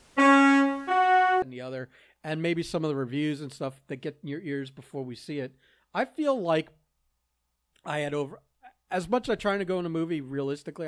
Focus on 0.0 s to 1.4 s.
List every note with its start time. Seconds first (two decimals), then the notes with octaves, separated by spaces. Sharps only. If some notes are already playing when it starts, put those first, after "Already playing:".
0.18 C#4
0.88 F#4